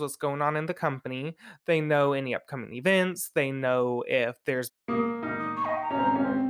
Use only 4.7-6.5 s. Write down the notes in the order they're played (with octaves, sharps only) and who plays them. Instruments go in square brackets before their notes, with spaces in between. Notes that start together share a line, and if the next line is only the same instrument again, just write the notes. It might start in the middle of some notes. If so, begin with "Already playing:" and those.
[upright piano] A#3 [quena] D#6
[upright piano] D#4 [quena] F6
[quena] D#6
C#6
D#5
G5
A#5
[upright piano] C#4
C4
C#4
C4